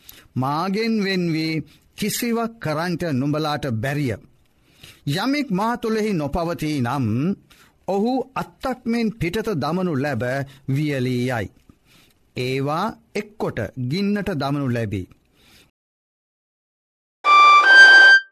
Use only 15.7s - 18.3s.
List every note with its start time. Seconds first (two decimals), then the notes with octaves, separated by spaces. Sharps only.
17.26 D6
17.67 G6